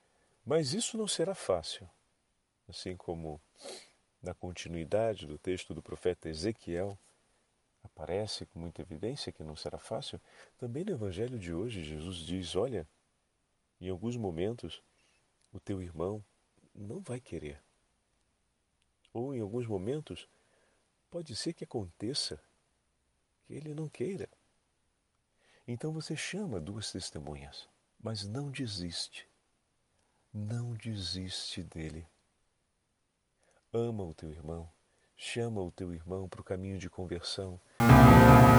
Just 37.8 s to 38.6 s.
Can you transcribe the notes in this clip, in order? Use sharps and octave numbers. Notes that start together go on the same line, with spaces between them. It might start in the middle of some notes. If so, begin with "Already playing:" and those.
Already playing: A#2
C2
F3
C2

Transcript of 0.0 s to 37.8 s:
Mas isso não será fácil. Assim como na continuidade do texto do profeta Ezequiel, aparece com muita evidência que não será fácil, também no Evangelho de hoje Jesus diz: Olha, em alguns momentos o teu irmão não vai querer. Ou em alguns momentos pode ser que aconteça que ele não queira. Então você chama duas testemunhas, mas não desiste. não desiste dele. Ama o teu irmão, chama o teu irmão para o caminho de conversão,